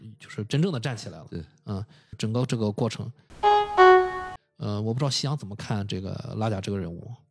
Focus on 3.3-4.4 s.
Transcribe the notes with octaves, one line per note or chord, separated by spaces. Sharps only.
G#4
F#4